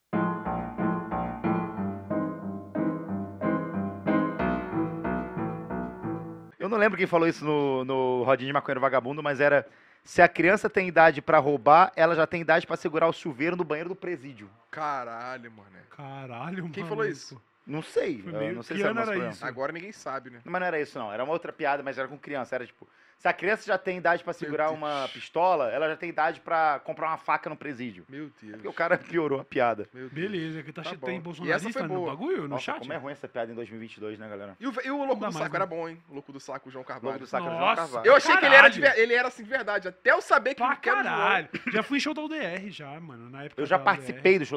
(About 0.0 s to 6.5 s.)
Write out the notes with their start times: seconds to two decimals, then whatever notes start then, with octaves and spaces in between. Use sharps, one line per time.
0.13 A2 F3 G#3
0.45 A#1
0.78 A2 F3 G#3
1.11 A#1
1.44 A2 F3 G#3
1.77 G2
2.10 E3 G#3 C4 D#4
2.42 G2
2.75 E3 G#3 C4 D#4
3.08 G2
3.41 E3 G#3 C4 D#4
3.74 G2
4.06 E3 G#3 C4 D#4
4.39 B1
4.72 A2 E3
5.04 B1
5.37 A2 E3
5.70 B1
6.03 A2 E3